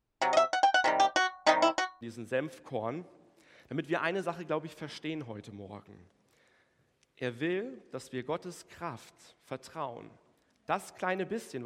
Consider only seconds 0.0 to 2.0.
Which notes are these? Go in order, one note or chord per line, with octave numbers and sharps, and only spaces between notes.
C3 F#3
D#5
E5
F#5
G5
F#5
C3 D#3 G3
G4
F#4
C3 D#3 G3 D#4
E4
F#4